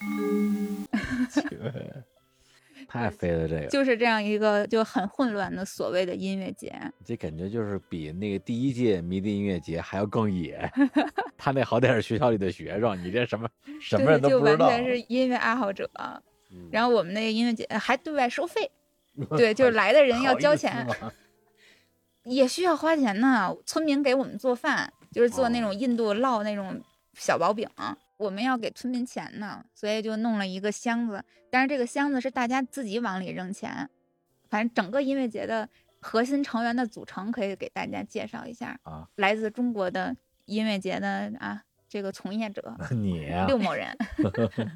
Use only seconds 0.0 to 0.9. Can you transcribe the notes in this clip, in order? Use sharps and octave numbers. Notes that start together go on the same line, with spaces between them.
G#3
D4
G#3
G#4
G3